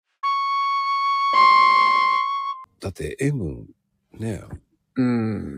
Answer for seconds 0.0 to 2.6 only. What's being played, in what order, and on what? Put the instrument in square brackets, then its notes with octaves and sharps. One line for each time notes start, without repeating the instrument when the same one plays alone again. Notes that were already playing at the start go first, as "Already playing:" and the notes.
[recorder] C#6
[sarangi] C6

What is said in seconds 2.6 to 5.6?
だって塩分、ね、うん。